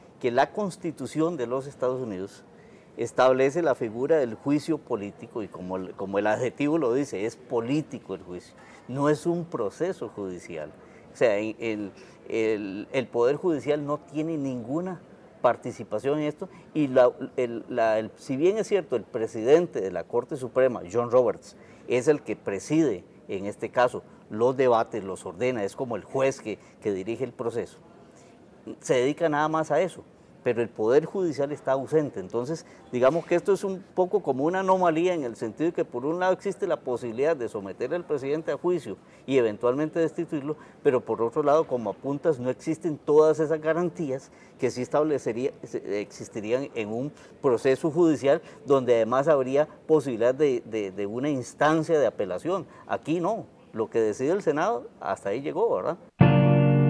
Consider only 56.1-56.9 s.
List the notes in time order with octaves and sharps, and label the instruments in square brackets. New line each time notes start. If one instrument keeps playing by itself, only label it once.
[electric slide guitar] C#3 F#3 A#3 D4 F4